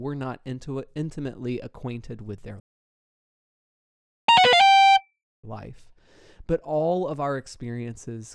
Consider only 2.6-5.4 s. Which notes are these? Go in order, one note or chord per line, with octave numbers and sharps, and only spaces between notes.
A#5
F#5
B4
F5
G5